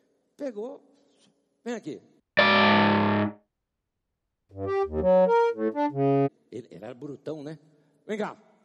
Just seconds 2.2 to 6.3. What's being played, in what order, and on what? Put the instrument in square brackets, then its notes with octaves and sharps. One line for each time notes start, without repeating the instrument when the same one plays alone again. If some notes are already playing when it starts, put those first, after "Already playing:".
[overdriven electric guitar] G#2 D5
[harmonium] G2
G4
D#2
F#3
A#4
A2
D4
C#3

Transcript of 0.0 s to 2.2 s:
pegou, vem aqui.